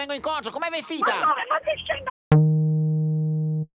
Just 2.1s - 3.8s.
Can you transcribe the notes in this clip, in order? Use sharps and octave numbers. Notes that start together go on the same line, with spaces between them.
D#3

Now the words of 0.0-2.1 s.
vengo incontro. Com'è Ma vestita? dove? Ma che scendo